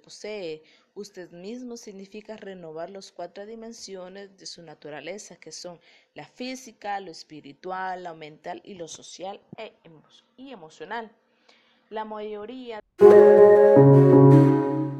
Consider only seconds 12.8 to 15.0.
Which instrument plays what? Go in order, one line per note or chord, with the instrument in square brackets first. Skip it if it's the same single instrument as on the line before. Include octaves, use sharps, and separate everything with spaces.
[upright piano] G#3 [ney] F#4
[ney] D#5
C#5
[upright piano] G#3 [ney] D#5
[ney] C#5
[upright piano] C#3
[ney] F#4
[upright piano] C#3
[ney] D#4